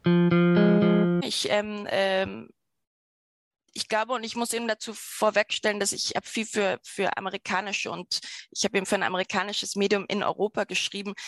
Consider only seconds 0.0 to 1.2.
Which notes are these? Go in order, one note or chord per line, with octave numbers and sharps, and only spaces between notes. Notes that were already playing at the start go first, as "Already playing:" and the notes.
F3
F3
G#3
F3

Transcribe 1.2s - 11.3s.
Ich ähm, ähm, ich glaube, und ich muss eben dazu vorwegstellen, dass ich habe viel für, für amerikanische und ich habe eben für ein amerikanisches Medium in Europa geschrieben